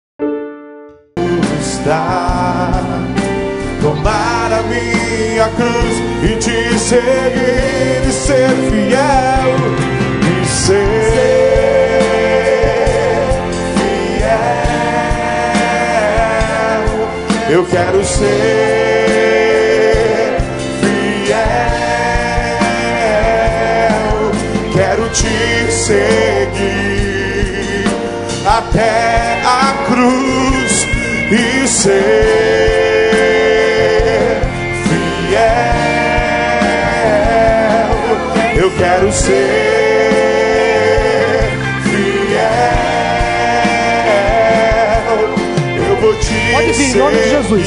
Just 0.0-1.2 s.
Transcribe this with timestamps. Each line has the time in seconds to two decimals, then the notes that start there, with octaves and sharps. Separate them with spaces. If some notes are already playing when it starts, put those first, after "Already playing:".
0.19 D4 A4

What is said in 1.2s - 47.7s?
custar. Tomar a minha cruz e te seguir e ser fiel e ser Eu quero ser fiel. Quero te seguir até a cruz e ser fiel. Eu quero ser Pode vir em nome de Jesus.